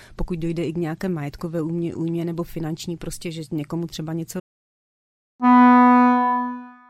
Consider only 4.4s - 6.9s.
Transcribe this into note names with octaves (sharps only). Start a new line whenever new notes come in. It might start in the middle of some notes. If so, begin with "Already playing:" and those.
B3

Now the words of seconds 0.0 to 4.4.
Pokud dojde i k nějaké majetkové újmě, újmě nebo finanční, prostě, že někomu třeba něco